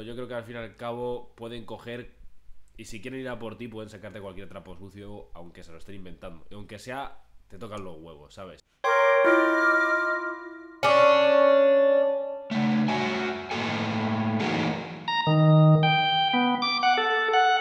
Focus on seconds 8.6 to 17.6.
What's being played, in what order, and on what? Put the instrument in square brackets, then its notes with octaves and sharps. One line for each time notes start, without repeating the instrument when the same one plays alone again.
[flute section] A#4 D6 [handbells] C#5 G5 C6
[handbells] E4 F4 [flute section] D#5 D6 F6
[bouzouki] C#4 D4
[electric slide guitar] C#3 A3
F#4 E5 G#5
A2 A#3 A4 G#5
E3 F#3 A#3 D#4 F#4 G#4
[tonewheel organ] A#5
D#3
G5
B3
D6
F#5
A4
F#5